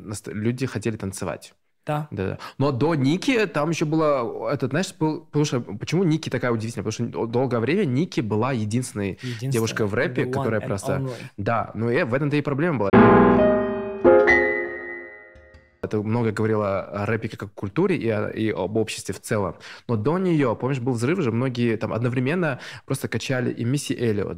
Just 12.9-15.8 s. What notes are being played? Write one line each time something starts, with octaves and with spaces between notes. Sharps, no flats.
B1 A2 G#3 G4
D#5
F4 G#4 C5
A#6 B6